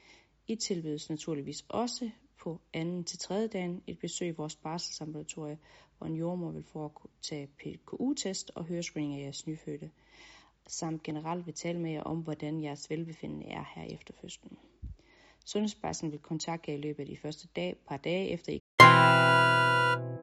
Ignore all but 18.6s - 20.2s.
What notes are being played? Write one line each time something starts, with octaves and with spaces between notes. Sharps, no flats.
B2 E3 C4 B4 C6 F6